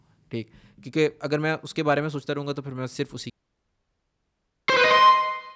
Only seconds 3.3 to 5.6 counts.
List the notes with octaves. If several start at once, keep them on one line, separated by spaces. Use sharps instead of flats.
C5
B4
D#5
C6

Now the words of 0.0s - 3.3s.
ٹھیک؟ کیونکہ اگر میں اس کے بارے میں سوچتا رہوں گا تو پھر میں صرف اسی